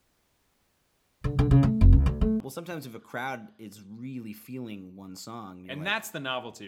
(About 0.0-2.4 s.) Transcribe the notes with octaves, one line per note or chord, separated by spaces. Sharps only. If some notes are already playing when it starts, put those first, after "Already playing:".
D3
D3
C#3
A3
F1
C#2
D2
A3